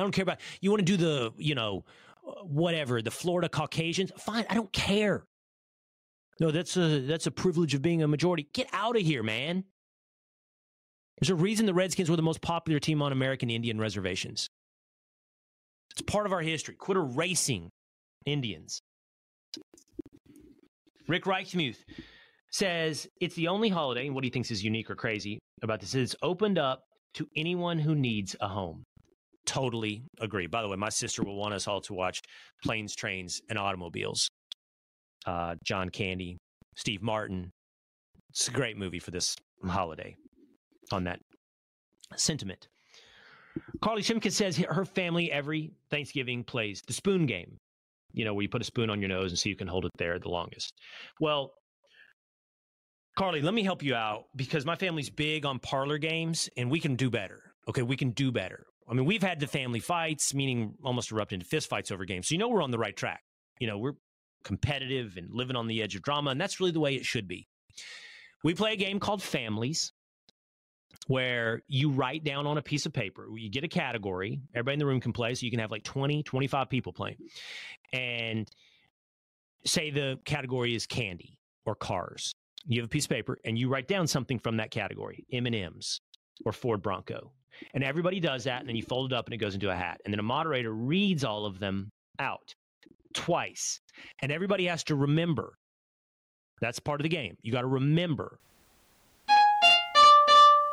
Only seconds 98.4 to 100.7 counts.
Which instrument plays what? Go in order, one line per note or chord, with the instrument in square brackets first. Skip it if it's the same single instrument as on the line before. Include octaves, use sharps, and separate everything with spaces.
[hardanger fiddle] G#5
F5
D5
D5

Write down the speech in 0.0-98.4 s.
I don't care about, you want to do the, you know, whatever, the Florida Caucasians. Fine. I don't care. No, that's a, that's a privilege of being a majority. Get out of here, man. There's a reason the Redskins were the most popular team on American Indian reservations. It's part of our history. Quit erasing Indians. Rick Reichmuth says it's the only holiday, and what he thinks is unique or crazy about this is it's opened up to anyone who needs a home. Totally agree. By the way, my sister will want us all to watch Planes, Trains, and Automobiles. Uh, John Candy, Steve Martin. It's a great movie for this holiday on that sentiment. Carly Shimkus says her family every Thanksgiving plays the spoon game. You know, where you put a spoon on your nose and see who can hold it there the longest. Well, Carly, let me help you out because my family's big on parlor games and we can do better. Okay, we can do better. I mean, we've had the family fights, meaning almost erupt into fist fights over games. So you know we're on the right track. You know, we're competitive and living on the edge of drama, and that's really the way it should be. We play a game called Families where you write down on a piece of paper, you get a category, everybody in the room can play, so you can have like 20, 25 people playing. And say the category is candy or cars. You have a piece of paper and you write down something from that category, M&Ms or Ford Bronco. And everybody does that and then you fold it up and it goes into a hat. And then a moderator reads all of them out twice. And everybody has to remember that's part of the game. You got to remember.